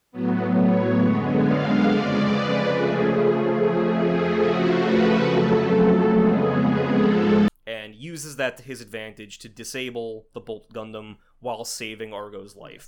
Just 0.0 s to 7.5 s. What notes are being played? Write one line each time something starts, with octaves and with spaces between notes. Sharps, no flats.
A2 F#3 B3
C#5
F#2 D3 G#3 B3
F5
F2 C#3 G#3 D5
B4
C#3 F3 A3 G#4
F2 F3 A3 G#4
C#3 F3 A3 F#4
B4
F2 C#3 F#3 A3 A4
F2 C#3 G#3 B3 G#4
G#2 F3 G#3 A4